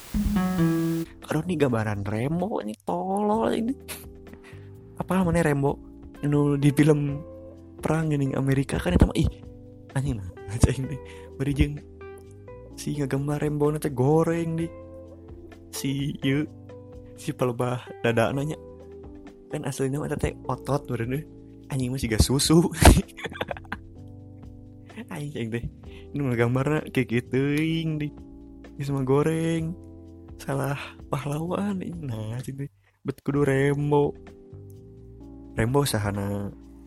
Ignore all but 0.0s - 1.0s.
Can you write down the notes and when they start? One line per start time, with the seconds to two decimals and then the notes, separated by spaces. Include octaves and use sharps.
0.14 G#3
0.25 G#3
0.36 F#3
0.58 E3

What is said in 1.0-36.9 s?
aduh nih gambaran Rembo ini tolol ini. Apa mana Rembo? Nu di film perang ini Amerika kan itu mah ih. Anjing nah cek ini? Beri jeng. Si ngagambar Rembo nanti goreng di si iya si pelebah dada nanya kan aslinya mah teh otot bener anjing masih gak susu. Anjing deh. Ini gambarnya kayak gitu ini sama goreng. Salah pahlawan. Nah sini. Bet kudu rembo. Rembo sahana